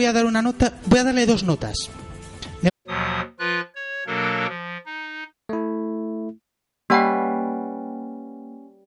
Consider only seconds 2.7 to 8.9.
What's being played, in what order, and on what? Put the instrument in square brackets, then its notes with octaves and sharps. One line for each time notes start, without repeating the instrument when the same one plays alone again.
[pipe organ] D#2 B2 F3 F#3 D#6
F3 F4 B4 F#6
C#5
B2 F#3 A#3 D4 A4 A#4
F3
D#4
[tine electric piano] A3 E4
[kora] G3 C#4 B4 [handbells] A#3 F#5 G5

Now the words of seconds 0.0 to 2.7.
a dar una nota, voy a darle dos notas. Le